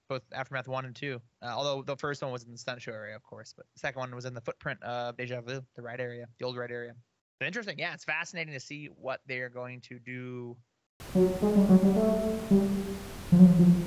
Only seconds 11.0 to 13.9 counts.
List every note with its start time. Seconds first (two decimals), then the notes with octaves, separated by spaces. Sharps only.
11.15 F#3
11.42 G#3
11.56 G3
11.69 F#3
11.83 G3
11.96 A3
12.51 G3
13.32 F3
13.39 F#3
13.46 F3
13.59 F3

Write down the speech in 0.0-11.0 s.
Both aftermath one and two. Uh, although the first one was in the stunt show area, of course, but the second one was in the footprint of Deja Vu, the ride area, the old ride area. Interesting, yeah, it's fascinating to see what they are going to do